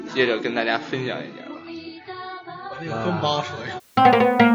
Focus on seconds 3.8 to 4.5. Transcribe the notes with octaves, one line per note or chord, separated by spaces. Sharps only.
C4
B3
A#3
B3
A#3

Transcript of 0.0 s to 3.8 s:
接着跟大家分享一下吧。那个跟妈说一下。